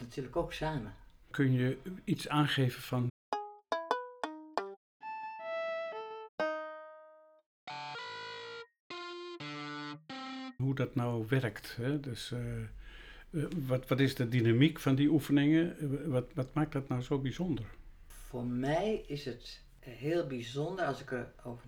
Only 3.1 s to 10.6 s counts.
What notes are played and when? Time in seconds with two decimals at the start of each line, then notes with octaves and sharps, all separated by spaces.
3.33 G#4
3.72 E4
3.91 B4
4.24 D#4
4.57 G3
5.03 A5
5.42 E5
5.95 A4
6.40 D#4
7.68 F#5 A5
7.95 A#4 B5
8.91 F4
9.40 D3
10.10 C4